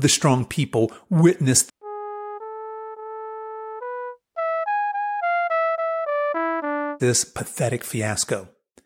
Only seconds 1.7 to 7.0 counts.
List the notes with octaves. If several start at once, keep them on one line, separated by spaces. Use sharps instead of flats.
G#4
A4
A4
B4
E5
G#5
G#5
F5
E5
E5
D5
E4
D4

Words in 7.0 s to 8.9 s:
this pathetic fiasco.